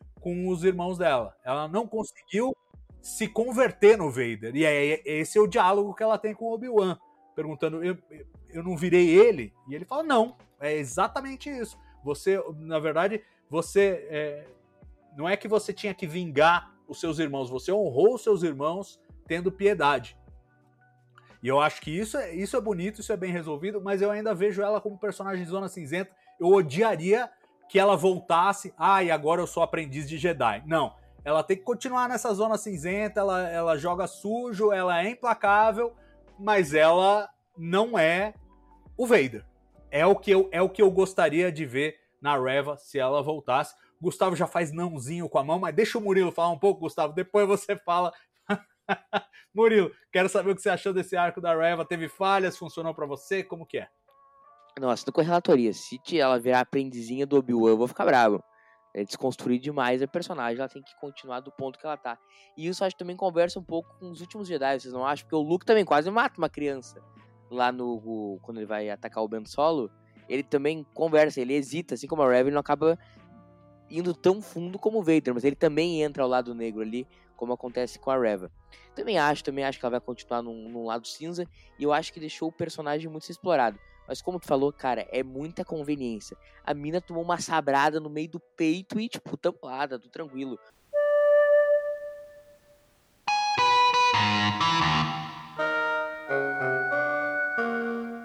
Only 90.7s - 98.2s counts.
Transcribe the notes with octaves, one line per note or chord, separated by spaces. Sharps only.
D5
G#5
B4
B4
G#2
E3
D#2
D#4 A#4
C#3 F#5
C3
D4
A#3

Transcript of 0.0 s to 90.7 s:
com os irmãos dela. Ela não conseguiu se converter no Vader. E é, esse é o diálogo que ela tem com o Obi-Wan, perguntando: eu, eu não virei ele? E ele fala: não, é exatamente isso. Você, na verdade, você. É, não é que você tinha que vingar os seus irmãos, você honrou os seus irmãos tendo piedade. E eu acho que isso é, isso é bonito, isso é bem resolvido, mas eu ainda vejo ela como personagem de Zona Cinzenta. Eu odiaria que ela voltasse, ah, e agora eu sou aprendiz de Jedi. Não, ela tem que continuar nessa Zona Cinzenta, ela, ela joga sujo, ela é implacável, mas ela não é o Vader. É o que eu, é o que eu gostaria de ver na Reva se ela voltasse. Gustavo já faz nãozinho com a mão, mas deixa o Murilo falar um pouco, Gustavo. Depois você fala Murilo, quero saber o que você achou desse arco da Reva. Teve falhas? Funcionou para você? Como que é? Nossa, com relatoria. Se ela virar aprendizinha do Obi-Wan, eu vou ficar bravo. É desconstruir demais a personagem, ela tem que continuar do ponto que ela tá. E isso acho que também conversa um pouco com os últimos Jedi, vocês não acham? Porque o Luke também quase mata uma criança lá no. O, quando ele vai atacar o Ben Solo. Ele também conversa, ele hesita, assim como a Revan, não acaba indo tão fundo como o Vader, mas ele também entra ao lado negro ali, como acontece com a Reva. Também acho, também acho que ela vai continuar num, num, lado cinza, e eu acho que deixou o personagem muito explorado. Mas como tu falou, cara, é muita conveniência. A mina tomou uma sabrada no meio do peito e, tipo, tampada, tudo tranquilo.